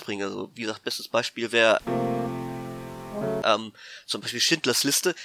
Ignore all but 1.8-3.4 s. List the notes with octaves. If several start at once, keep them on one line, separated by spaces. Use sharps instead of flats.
C3 F3 A3 A#3 C4
G#3
C#3 F#3 A3